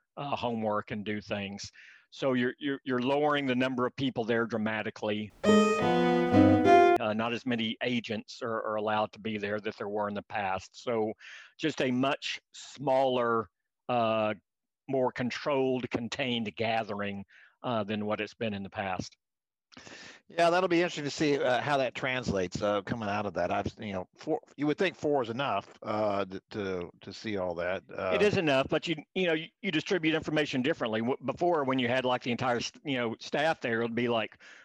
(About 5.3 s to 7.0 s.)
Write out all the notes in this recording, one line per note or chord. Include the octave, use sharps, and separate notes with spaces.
G#3 A4 D#5
F3 B3
G2 B3 C4 D#4
F4 G4